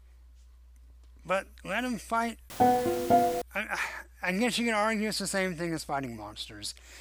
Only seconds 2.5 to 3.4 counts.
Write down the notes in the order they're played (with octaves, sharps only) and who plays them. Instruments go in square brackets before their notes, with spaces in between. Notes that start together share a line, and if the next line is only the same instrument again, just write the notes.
[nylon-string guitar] B3 [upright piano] F#5
[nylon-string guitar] F4
[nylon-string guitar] B3 [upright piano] F5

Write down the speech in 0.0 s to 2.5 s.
But let him fight.